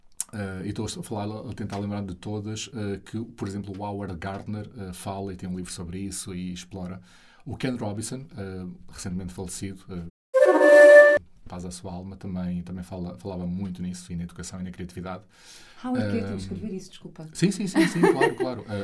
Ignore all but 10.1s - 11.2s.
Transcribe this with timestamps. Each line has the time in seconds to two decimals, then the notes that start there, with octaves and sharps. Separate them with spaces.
10.34 C5
10.40 D5
10.47 F#4
10.53 D#4
10.59 D5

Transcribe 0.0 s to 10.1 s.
Uh, e estou a falar, a tentar lembrar de todas uh, que, por exemplo, o Howard Gardner uh, fala e tem um livro sobre isso e explora. O Ken Robinson, recentemente falecido,